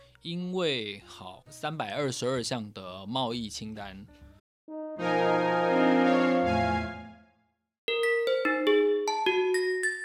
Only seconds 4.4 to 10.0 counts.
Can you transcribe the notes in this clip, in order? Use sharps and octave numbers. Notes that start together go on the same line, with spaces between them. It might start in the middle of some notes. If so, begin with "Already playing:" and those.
D#4
B2 F3 D#4 A#4 G#5
C4 D4
C#5 F5
E2 A2 F5 G#5
A#4
B6
C5
D#4
G#4
A5
F#4
A#6
A6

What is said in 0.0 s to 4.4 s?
因为好三百二十二项的贸易清单，